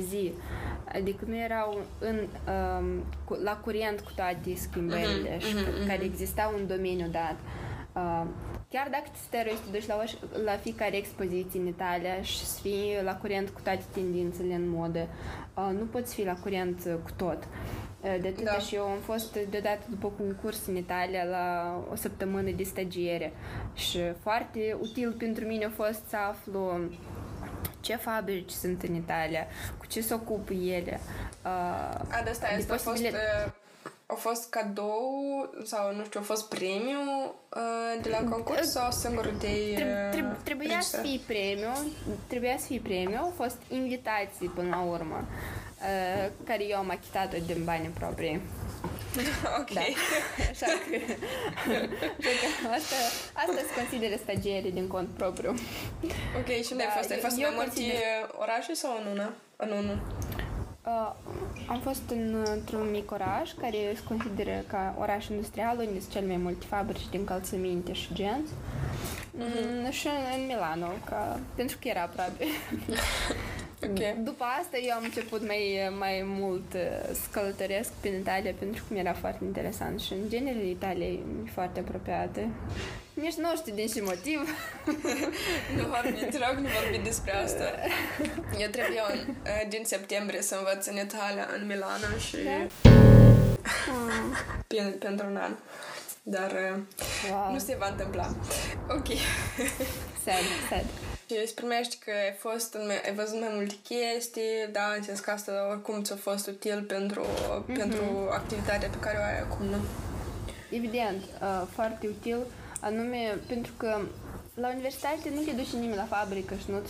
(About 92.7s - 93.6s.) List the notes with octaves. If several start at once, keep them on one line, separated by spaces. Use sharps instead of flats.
D#1 G2